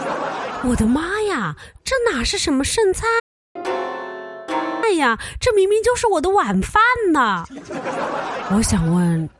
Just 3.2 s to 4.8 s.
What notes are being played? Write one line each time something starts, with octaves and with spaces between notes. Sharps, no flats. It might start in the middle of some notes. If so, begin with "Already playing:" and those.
F4
C#3 F#3 A3 C4 F#4
D#3 F#3 A3 C4 E4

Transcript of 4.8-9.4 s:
呀？这明明就是我的晚饭呢！我想问。